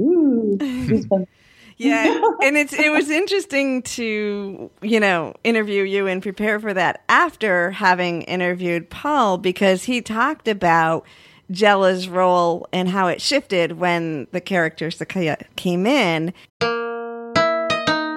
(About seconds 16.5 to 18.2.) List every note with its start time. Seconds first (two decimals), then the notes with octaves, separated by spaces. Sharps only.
16.61 A#3
17.36 E4
17.70 D#5
17.87 D#4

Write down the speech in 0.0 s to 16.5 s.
Ooh. Yeah, and it's it was interesting to you know interview you and prepare for that after having interviewed Paul because he talked about Jela's role and how it shifted when the character Zakia came in.